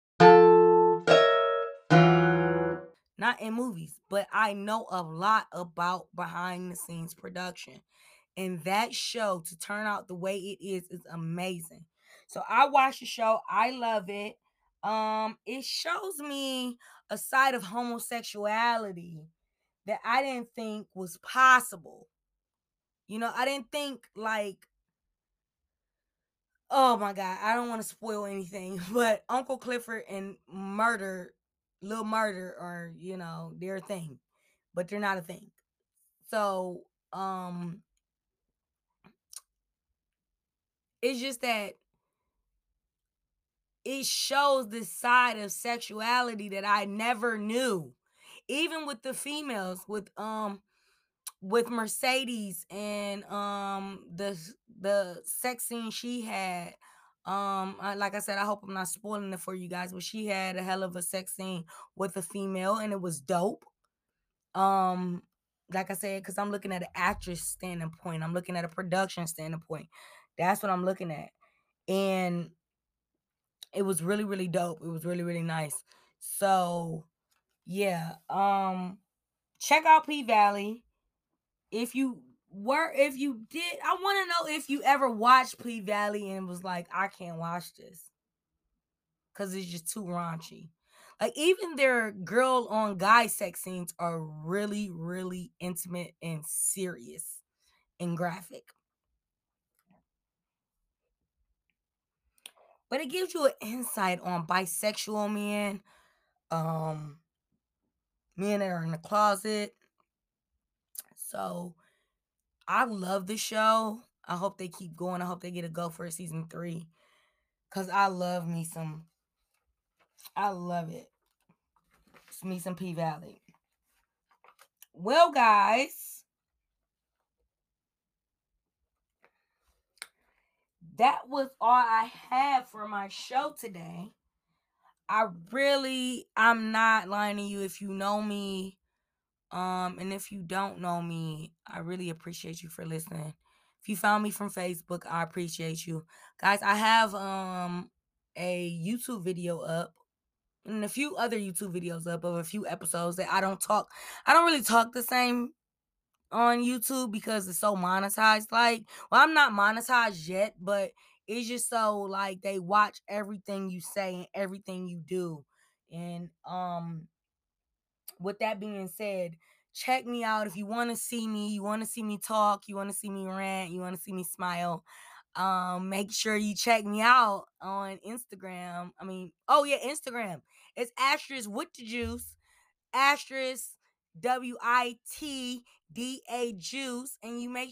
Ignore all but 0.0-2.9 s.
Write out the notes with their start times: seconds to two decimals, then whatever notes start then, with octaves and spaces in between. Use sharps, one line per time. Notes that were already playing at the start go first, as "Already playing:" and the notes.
0.20 F3 A4 A5
1.07 A#4 C#5 D#5 E5
1.90 E2 E3 F#3 F4